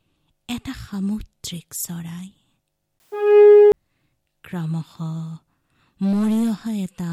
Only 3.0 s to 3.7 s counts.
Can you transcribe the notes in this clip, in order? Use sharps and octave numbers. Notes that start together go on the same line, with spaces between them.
G#4